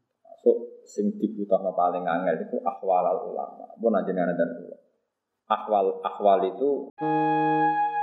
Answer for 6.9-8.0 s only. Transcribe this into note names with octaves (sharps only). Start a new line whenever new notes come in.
D#3 G#5